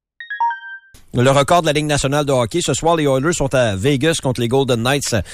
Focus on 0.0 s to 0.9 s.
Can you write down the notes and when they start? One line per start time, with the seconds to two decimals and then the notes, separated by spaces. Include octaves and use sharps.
0.20 A#6
0.30 G#6
0.40 A#5
0.50 G6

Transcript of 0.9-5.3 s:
le record de la Ligue nationale de hockey. Ce soir, les Oilers sont à Vegas contre les Golden Knights,